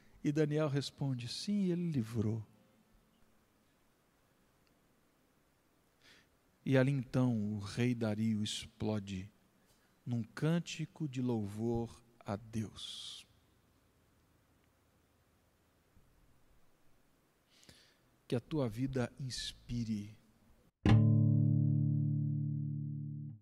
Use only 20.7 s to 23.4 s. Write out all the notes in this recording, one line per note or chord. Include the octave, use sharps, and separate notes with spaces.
A2 D3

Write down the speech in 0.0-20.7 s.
E Daniel responde: Sim, ele livrou. E ali então o rei Dario explode num cântico de louvor a Deus. Que a tua vida inspire,